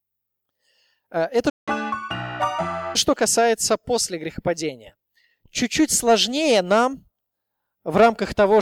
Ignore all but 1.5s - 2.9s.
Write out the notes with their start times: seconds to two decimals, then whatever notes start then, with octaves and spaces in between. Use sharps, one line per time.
1.68 A3 D4 G#5 D6 F#6 E7
1.92 C#6
2.10 B1 F#6 F7
2.40 D5 F#5 A#5 D6 D#6
2.59 F2 E5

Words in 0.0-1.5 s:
Э, это